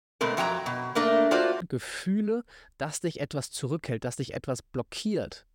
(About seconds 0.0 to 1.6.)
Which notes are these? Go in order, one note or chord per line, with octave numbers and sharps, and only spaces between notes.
B2 G#3 A3 C4 A#4
F2 F#3 G5 G#5 A#5
B2
A3 A#3 D4 A#4
F4 F#4 A4 C5 D5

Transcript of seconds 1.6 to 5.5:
Gefühle, dass dich etwas zurückhält, dass dich etwas blockiert